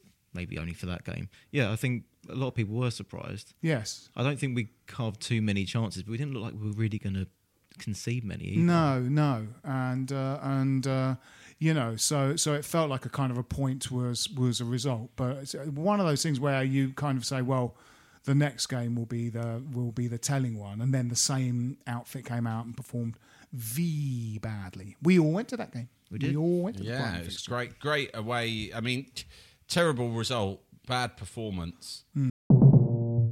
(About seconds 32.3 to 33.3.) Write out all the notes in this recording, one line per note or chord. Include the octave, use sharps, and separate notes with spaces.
B2
C3
A#2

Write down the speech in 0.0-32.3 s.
maybe only for that game. Yeah, I think a lot of people were surprised. yes. I don't think we carved too many chances, but we didn't look like we were really going to concede many. Either. No, no, and uh, and uh, you know, so so it felt like a kind of a point was was a result, but it's one of those things where you kind of say, well, the next game will be the will be the telling one, and then the same outfit came out and performed v badly. We all went to that game. We did. We all went to the Yeah, it was great, great away. I mean, t- terrible result bad performance.